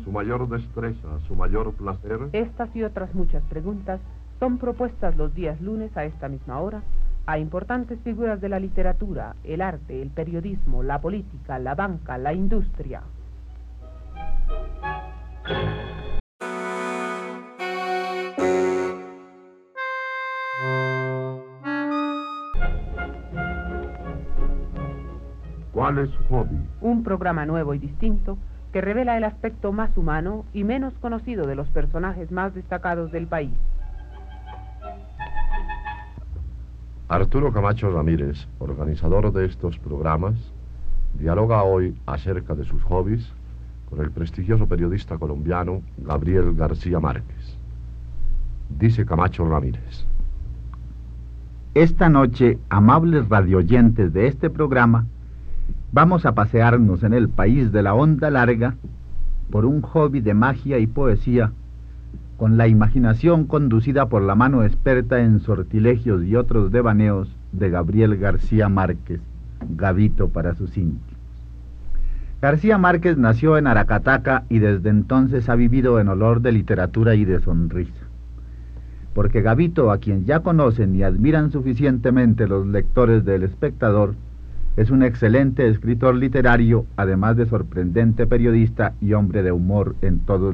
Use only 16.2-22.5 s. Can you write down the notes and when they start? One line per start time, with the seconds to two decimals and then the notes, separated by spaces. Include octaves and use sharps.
16.40 F#3 A3 B3
17.58 F#3 C4 F#4
18.38 F#2 C3 F#3 C#4 F#4
19.77 C5
20.56 C3
21.63 C#4 D4
21.91 D#6